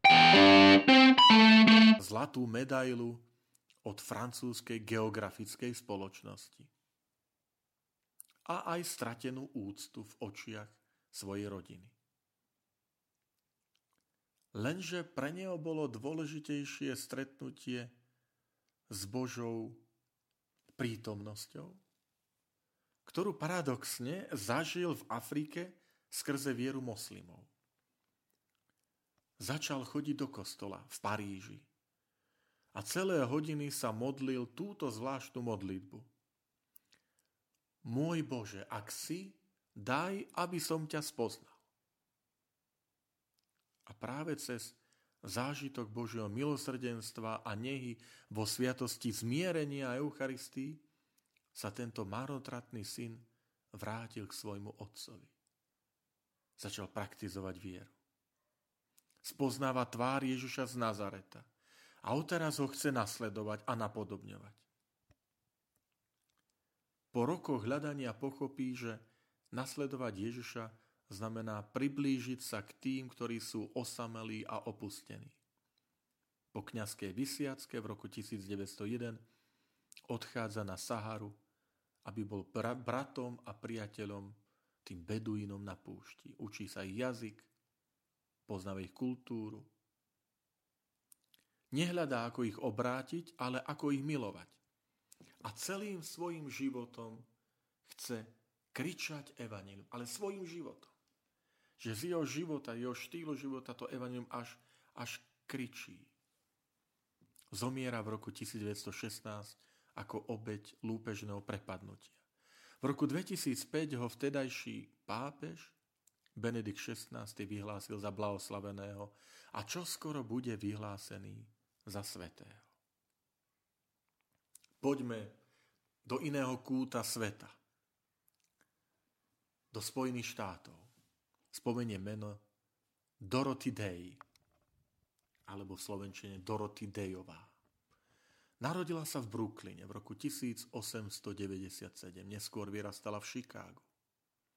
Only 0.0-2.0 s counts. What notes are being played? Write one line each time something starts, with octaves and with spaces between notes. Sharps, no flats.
E2 G5
G3 D4
C4
B5
A3
A3